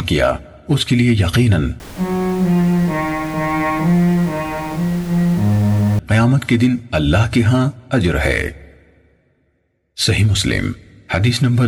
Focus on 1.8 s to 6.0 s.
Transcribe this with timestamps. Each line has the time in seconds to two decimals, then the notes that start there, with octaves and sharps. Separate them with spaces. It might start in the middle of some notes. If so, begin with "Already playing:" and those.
1.98 F#3
2.44 F3
2.90 D#3
3.37 D#3
3.83 F3
4.29 D#3
4.76 F3
5.07 F3
5.38 G#2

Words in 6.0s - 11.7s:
قیامت کے دن اللہ کے ہاں اجر ہے۔ صحیح مسلم، حدیث نمبر